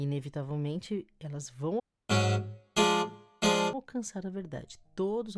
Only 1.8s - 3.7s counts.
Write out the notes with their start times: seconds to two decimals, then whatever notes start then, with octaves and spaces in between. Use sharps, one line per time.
2.10 G#2 F#3 C#4
2.77 F3 G#3 D4 G#4
3.42 F3 G#3 D4 G#4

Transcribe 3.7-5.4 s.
alcançar a verdade. Todos